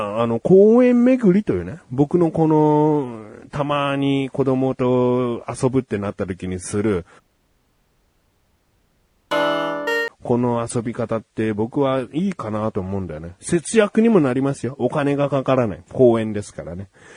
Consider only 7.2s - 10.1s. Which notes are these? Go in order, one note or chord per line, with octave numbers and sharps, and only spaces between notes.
E3 G#3 D4
A#4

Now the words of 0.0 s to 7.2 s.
あ、あの、公園巡りというね、僕のこの、たまに子供と遊ぶってなった時にする、